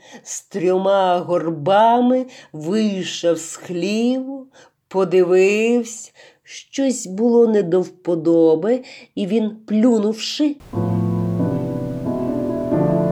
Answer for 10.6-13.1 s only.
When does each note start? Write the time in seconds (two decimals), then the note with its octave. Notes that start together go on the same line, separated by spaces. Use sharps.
10.73 A2 F3 B3
11.39 C3 E3 B3 D4
12.05 B2 G#3 B3 E4
12.27 D4
12.49 E4
12.72 D3 F3 A3 D4
12.89 E4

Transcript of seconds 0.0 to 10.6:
з трьома горбами вийшов з хліву, подивився, щось було не до вподоби, і він, плюнувши,